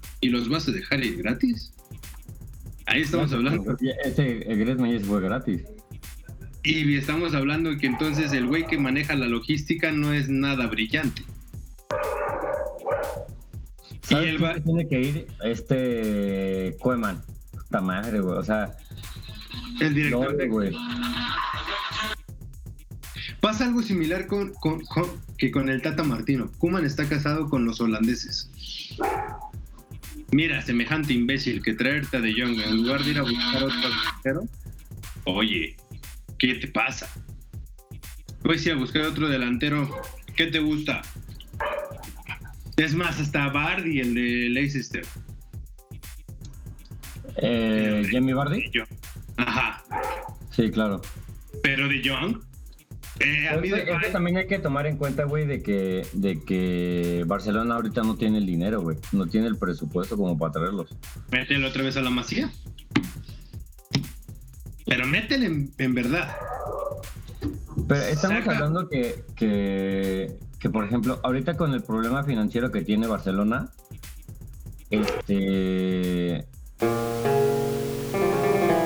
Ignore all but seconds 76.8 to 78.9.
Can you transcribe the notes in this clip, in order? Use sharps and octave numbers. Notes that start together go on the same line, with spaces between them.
A#2
C#3
G3
F3
C#3
G3
G3
F3
E3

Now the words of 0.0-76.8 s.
¿Y los vas a dejar gratis? Ahí estamos hablando. Ese Griezmann fue gratis. Y estamos hablando de que entonces el güey que maneja la logística no es nada brillante. y él tiene que ir este Koeman. Puta madre, güey. O sea. El director. de... güey. Pasa algo similar con, que con el Tata Martino. Kuman está casado con los holandeses. Mira, semejante imbécil que traerte De Jong en lugar de ir a buscar otro delantero. Oye, ¿qué te pasa? Pues ir a buscar otro delantero. ¿Qué te gusta? Es más, hasta Bardi, el de Leicester. Eh, ¿Jamie Bardi? Ajá. Sí, claro. Pero De Jong eh, también hay que tomar en cuenta, güey, de que, de que Barcelona ahorita no tiene el dinero, güey. No tiene el presupuesto como para traerlos. Mételo otra vez a la masía. Pero métele en, verdad. Pero estamos hablando que, que, que, por ejemplo, ahorita con el problema financiero que tiene Barcelona, este, e,